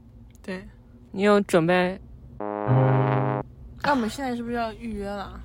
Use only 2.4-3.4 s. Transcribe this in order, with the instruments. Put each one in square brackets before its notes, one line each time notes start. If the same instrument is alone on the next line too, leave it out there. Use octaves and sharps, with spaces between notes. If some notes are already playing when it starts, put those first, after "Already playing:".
Already playing: [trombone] G#2
[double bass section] C3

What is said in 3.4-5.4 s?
那我们现在是不是要预约了？